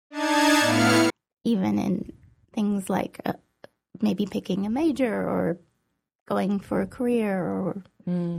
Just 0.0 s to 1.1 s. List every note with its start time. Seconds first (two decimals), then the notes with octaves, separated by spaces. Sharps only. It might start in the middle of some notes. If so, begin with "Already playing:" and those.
0.10 D4 D#4 A5 G#6
0.60 A2 B3 E4 F5 F6 C#7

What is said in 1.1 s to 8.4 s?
even in things like uh, maybe picking a major or going for a career or mm.